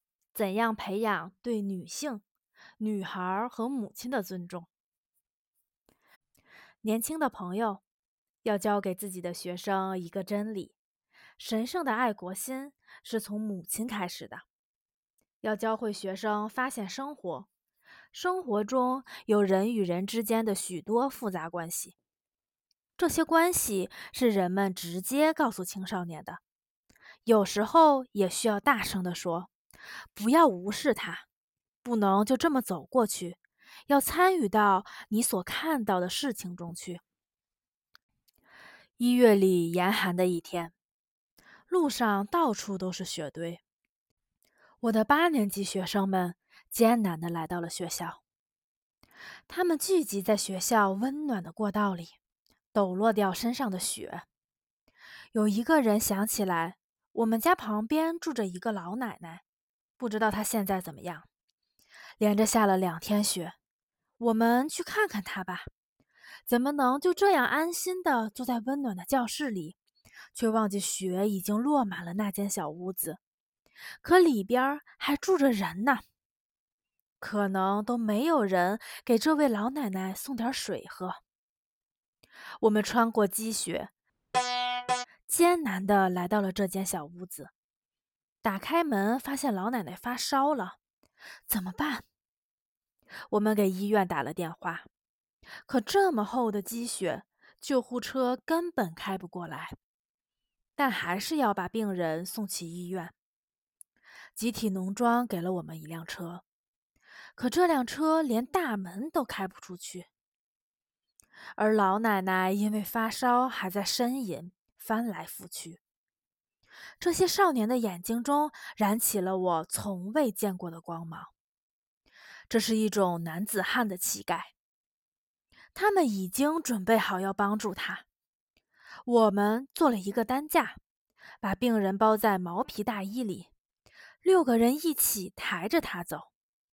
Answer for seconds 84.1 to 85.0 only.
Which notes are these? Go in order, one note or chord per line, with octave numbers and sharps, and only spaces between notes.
B3
B3